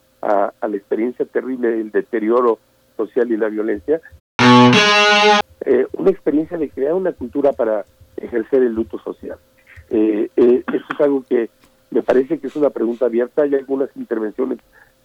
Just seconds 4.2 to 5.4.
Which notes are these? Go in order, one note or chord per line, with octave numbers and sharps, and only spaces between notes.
B2
G#3